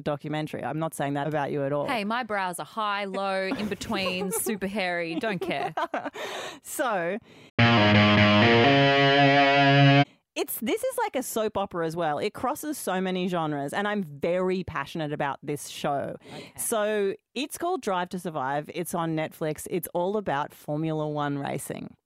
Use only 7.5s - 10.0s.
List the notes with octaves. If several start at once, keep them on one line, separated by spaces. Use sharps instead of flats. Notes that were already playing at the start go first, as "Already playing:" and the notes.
A#2
G#2
G#2
G#2
A#2
C#3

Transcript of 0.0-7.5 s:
documentary, I'm not saying that about you at all. Hey, my brows are high, low, in between, super hairy, don't care. So